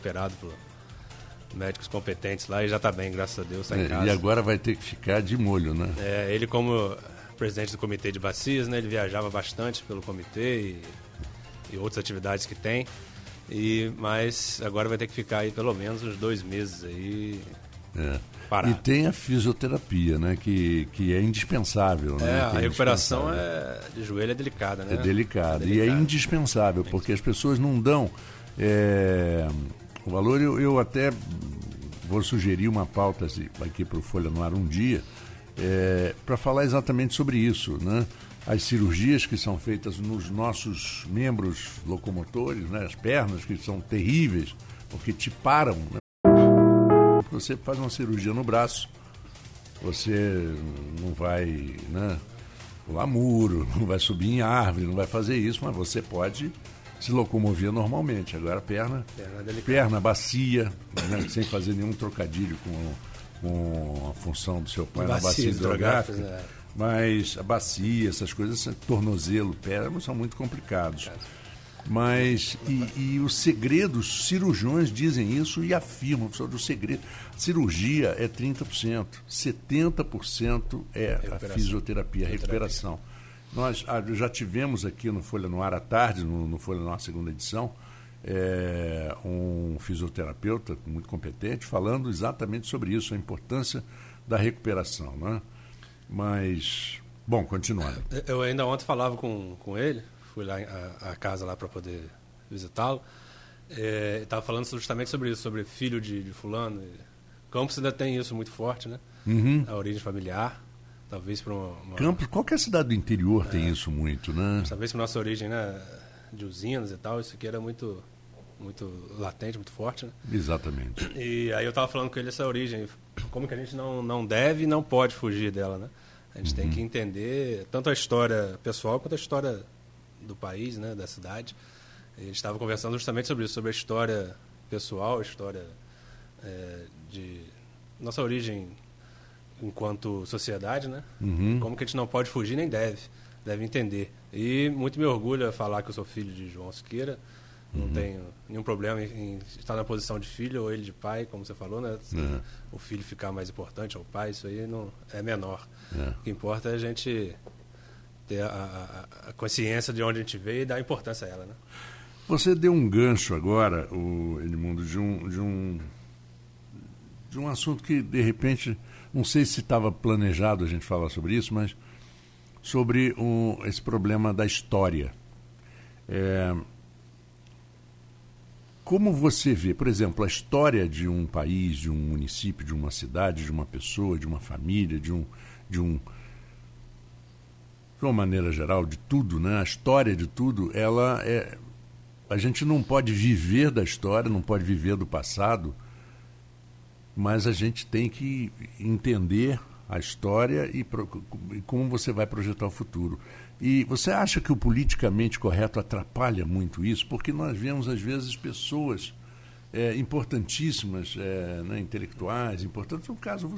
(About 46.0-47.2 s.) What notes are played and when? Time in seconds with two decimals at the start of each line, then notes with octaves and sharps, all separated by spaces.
46.24 A#2 G3 E4
46.57 E4
46.90 G#4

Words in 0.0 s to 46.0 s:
operado por médicos competentes lá e já está bem, graças a Deus, tá é, E agora vai ter que ficar de molho, né? É, ele como presidente do comitê de bacias, né? Ele viajava bastante pelo comitê e e outras atividades que tem. E, mas agora vai ter que ficar aí pelo menos uns dois meses aí. É. E tem a fisioterapia, né? Que, que é indispensável. Né? É, a é recuperação é, de joelho é delicada, né? É delicada. É e é indispensável, porque as pessoas não dão é, o valor. Eu, eu até vou sugerir uma pauta aqui para o Folha no Ar um dia, é, para falar exatamente sobre isso, né? as cirurgias que são feitas nos nossos membros locomotores, né, as pernas que são terríveis, porque te param, né,